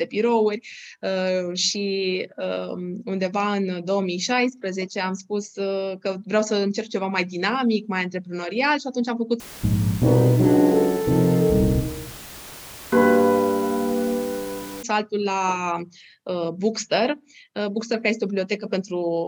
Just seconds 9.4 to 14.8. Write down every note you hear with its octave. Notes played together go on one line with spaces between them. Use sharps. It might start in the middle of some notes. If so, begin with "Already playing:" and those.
A#1 G#2
C2 B2 B3 D#4
C#2 F#3 D4
A4
C3 D#3 F3
D#1 C2
G2 A#3 G4 B4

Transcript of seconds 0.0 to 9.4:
de birouri uh, și um, undeva în 2016 am spus uh, că vreau să încerc ceva mai dinamic, mai antreprenorial și atunci am făcut